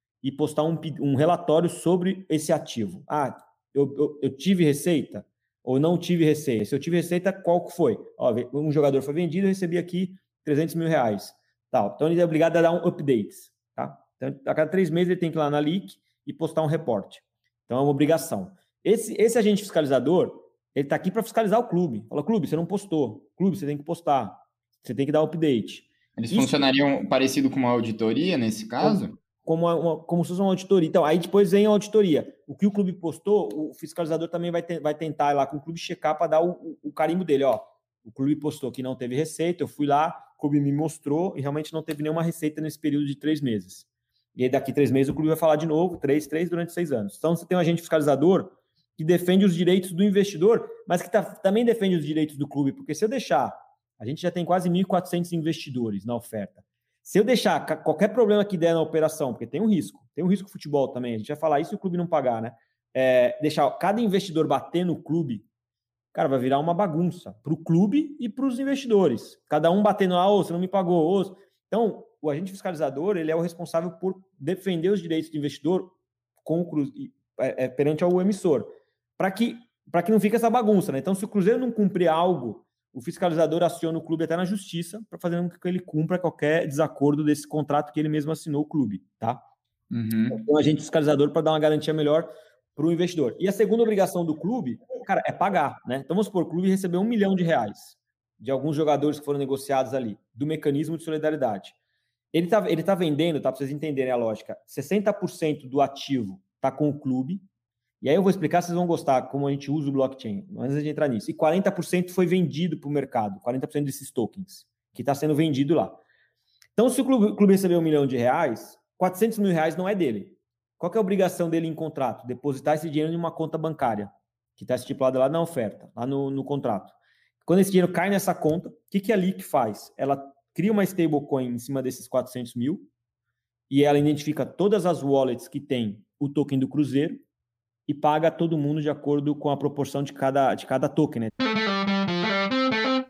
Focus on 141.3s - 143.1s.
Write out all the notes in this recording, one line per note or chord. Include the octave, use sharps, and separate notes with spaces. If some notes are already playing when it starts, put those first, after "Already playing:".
C4
A3
A3
G3
G3
F3
A3
G3
C4
A3
C4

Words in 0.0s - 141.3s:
e postar um, um relatório sobre esse ativo. Ah, eu, eu, eu tive receita ou não tive receita? Se eu tive receita, qual foi? Ó, um jogador foi vendido, eu recebi aqui 300 mil reais. Tal. Então ele é obrigado a dar um update. Tá? Então, a cada três meses ele tem que ir lá na leak e postar um reporte. Então é uma obrigação. Esse, esse agente fiscalizador, ele está aqui para fiscalizar o clube. Fala, clube, você não postou. Clube, você tem que postar. Você tem que dar update. Eles Isso, funcionariam parecido com uma auditoria nesse caso? Como, uma, uma, como se fosse uma auditoria. Então, aí depois vem a auditoria. O que o clube postou, o fiscalizador também vai, ter, vai tentar ir lá com o clube checar para dar o, o, o carimbo dele. Ó, o clube postou que não teve receita, eu fui lá, o clube me mostrou e realmente não teve nenhuma receita nesse período de três meses. E aí, daqui três meses, o clube vai falar de novo, três, três durante seis anos. Então, você tem um agente fiscalizador que defende os direitos do investidor, mas que tá, também defende os direitos do clube, porque se eu deixar, a gente já tem quase 1.400 investidores na oferta. Se eu deixar qualquer problema que der na operação, porque tem um risco, tem um risco futebol também, a gente vai falar isso e o clube não pagar, né? É, deixar cada investidor bater no clube cara, vai virar uma bagunça para o clube e para os investidores. Cada um batendo, ah, oh, você não me pagou. Oh. Então, o agente fiscalizador ele é o responsável por defender os direitos do investidor com o, é, é, perante ao emissor, para que, que não fique essa bagunça. Né? Então, se o Cruzeiro não cumprir algo, o fiscalizador aciona o clube até na justiça para fazer com que ele cumpra qualquer desacordo desse contrato que ele mesmo assinou o clube. Tá? Uhum. Então, agente fiscalizador para dar uma garantia melhor para o investidor. E a segunda obrigação do clube, cara, é pagar, né? Então vamos supor, o clube recebeu um milhão de reais de alguns jogadores que foram negociados ali, do mecanismo de solidariedade. Ele está ele tá vendendo, tá? Para vocês entenderem a lógica, 60% do ativo está com o clube, e aí eu vou explicar, vocês vão gostar como a gente usa o blockchain, antes de entrar nisso. E 40% foi vendido para o mercado, 40% desses tokens, que está sendo vendido lá. Então, se o clube, o clube recebeu um milhão de reais, 400 mil reais não é dele. Qual é a obrigação dele em contrato? Depositar esse dinheiro em uma conta bancária, que está estipulada lá na oferta, lá no, no contrato. Quando esse dinheiro cai nessa conta, o que, que a LIC faz? Ela cria uma stablecoin em cima desses 400 mil e ela identifica todas as wallets que tem o token do Cruzeiro e paga todo mundo de acordo com a proporção de cada, de cada token, né?